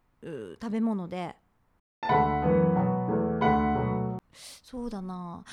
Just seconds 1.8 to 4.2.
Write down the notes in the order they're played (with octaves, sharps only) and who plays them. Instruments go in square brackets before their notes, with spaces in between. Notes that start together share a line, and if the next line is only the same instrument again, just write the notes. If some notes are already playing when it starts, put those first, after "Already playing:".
[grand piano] A5
D2 D3 A3 F#5 B5
F#2 E3 B3
B2 F#3 B3
E2 E3 A3
D2 D3 A3 F#5 B5
B2 F#3 A3